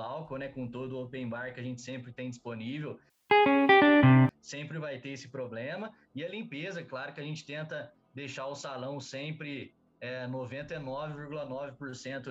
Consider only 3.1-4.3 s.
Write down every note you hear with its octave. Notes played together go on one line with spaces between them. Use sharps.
G#4
C#4
G4
D4
C3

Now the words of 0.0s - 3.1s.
álcool, né? Com todo o open bar que a gente sempre tem disponível,